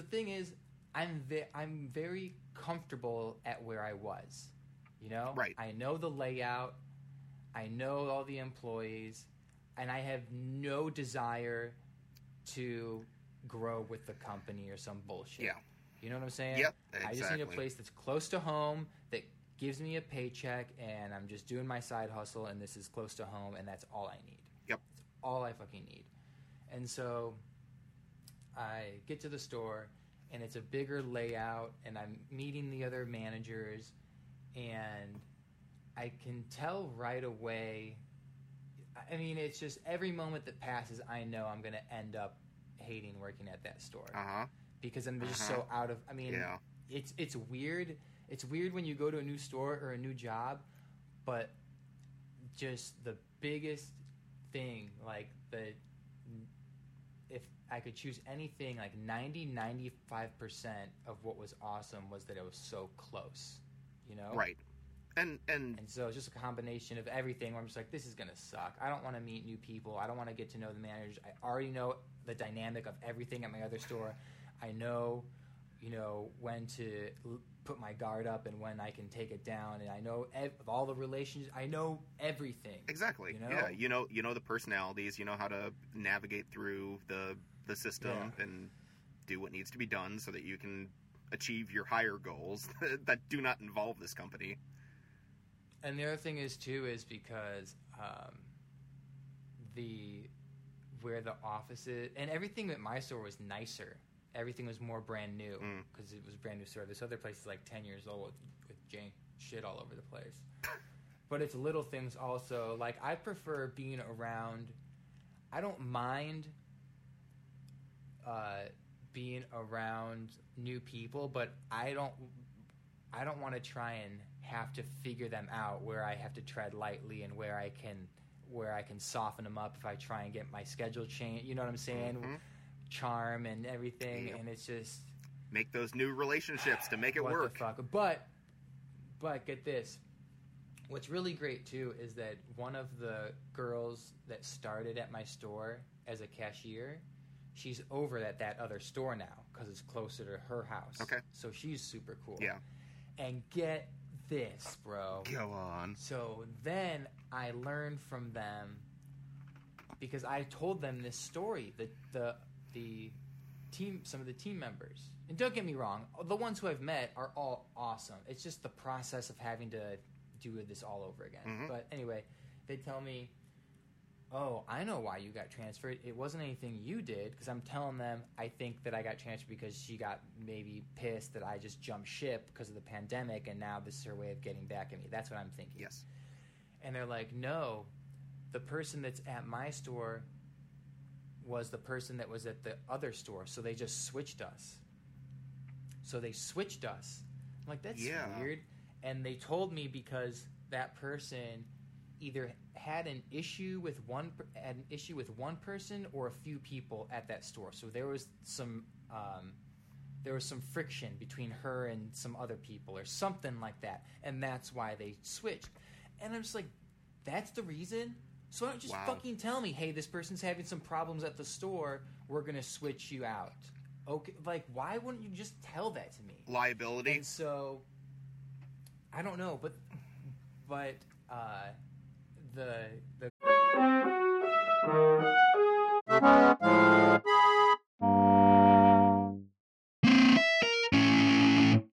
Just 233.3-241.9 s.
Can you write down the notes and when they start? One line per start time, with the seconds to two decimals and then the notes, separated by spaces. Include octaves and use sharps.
233.47 C#5
233.78 C4
234.08 F#4
234.46 E5
234.86 D#3
235.23 F#5
235.58 G#4
236.09 C3 A3 E5
236.21 G#3 B3 C#4
236.62 A2 F3 G#3 F5
237.26 G#4 B5
238.02 G2 A#3
240.04 A#3 C4
240.37 E5
240.63 A#4
240.93 A2 C#4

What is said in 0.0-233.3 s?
thing is, I'm ve- I'm very comfortable at where I was. You know, Right. I know the layout, I know all the employees, and I have no desire to grow with the company or some bullshit. Yeah. You know what I'm saying? Yep, Exactly. I just need a place that's close to home that gives me a paycheck, and I'm just doing my side hustle, and this is close to home, and that's all I need. Yep. It's all I fucking need. And so I get to the store, and it's a bigger layout, and I'm meeting the other managers, and I can tell right away. I mean, it's just every moment that passes, I know I'm going to end up hating working at that store Uh huh. because I'm just Uh-huh. so out of. I mean, Yeah. it's it's weird. It's weird when you go to a new store or a new job, but just the biggest thing, like the if I could choose anything, like 90 95 percent of what was awesome was that it was so close, you know, Right. And and and so it's just a combination of everything where I'm just like, this is going to suck. I don't want to meet new people. I don't want to get to know the managers. I already know the dynamic of everything at my other store. I know, you know, when to put my guard up and when I can take it down. And I know ev- of all the relations. I know everything. exactly. You know? Yeah. You know. You know the personalities. You know how to navigate through the the system Yeah. and do what needs to be done so that you can achieve your higher goals that do not involve this company. And the other thing is too is because um, the where the office is and everything at my store was nicer. Everything was more brand new Mm. because it was a brand new store. This other place is like ten years old with, with jank shit all over the place. but it's little things also. Like I prefer being around. I don't mind uh, being around new people, but I don't. I don't want to try and have to figure them out where I have to tread lightly and where I can where I can soften them up if I try and get my schedule changed. You know what I'm saying? Mhm. Charm and everything, Yep. and it's just Make those new relationships to make it what work. the fuck. But but get this. What's really great too is that one of the girls that started at my store as a cashier, she's over at that other store now because it's closer to her house. Okay. So she's super cool. Yeah. And get this, bro. Go on. So then I learned from them because I told them this story that the the team some of the team members. And don't get me wrong the ones who I've met are all awesome. It's just the process of having to do this all over again. Mhm. but anyway they tell me oh I know why you got transferred. It wasn't anything you did because I'm telling them I think that I got transferred because she got maybe pissed that I just jumped ship because of the pandemic and now this is her way of getting back at me that's what I'm thinking. Yes. and they're like, no, the person that's at my store was the person that was at the other store. So they just switched us. So they switched us. I'm like, that's Yeah. weird. And they told me because that person either had an issue with one had an issue with one person or a few people at that store. So there was some um, there was some friction between her and some other people or something like that, and that's why they switched. And I'm just like, that's the reason. So don't just Wow. fucking tell me, hey, this person's having some problems at the store. We're gonna switch you out. Okay, like why wouldn't you just tell that to me? Liability. And so, I don't know, but but uh, the the